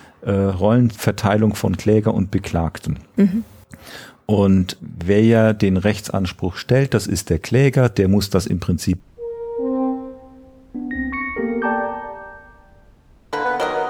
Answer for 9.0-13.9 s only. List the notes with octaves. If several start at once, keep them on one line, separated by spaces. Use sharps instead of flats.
A#4
C4
B3 D4
C#2 C4 A#6
C#6 A#6 C#7
A#3 B3 G4 A4 A#4
D5 G5 A5 A#5 D6 G6
D3 A#3 B4
B3
D#3 F#3 A#4 D#5
B3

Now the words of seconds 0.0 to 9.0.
äh, Rollenverteilung von Kläger und Beklagten. Mhm. Und wer ja den Rechtsanspruch stellt, das ist der Kläger, der muss das im Prinzip